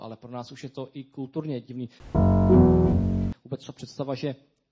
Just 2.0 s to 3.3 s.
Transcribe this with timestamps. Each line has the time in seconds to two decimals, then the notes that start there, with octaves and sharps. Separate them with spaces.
2.15 F#1
2.50 E2 B2 F#3
2.84 F#1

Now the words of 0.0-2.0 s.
ale pro nás už je to i kulturně divný.